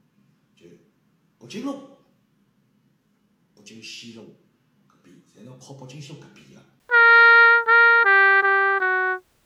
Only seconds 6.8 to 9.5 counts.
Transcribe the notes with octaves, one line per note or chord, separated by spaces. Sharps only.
A#4
A#4
G4
G4
F#4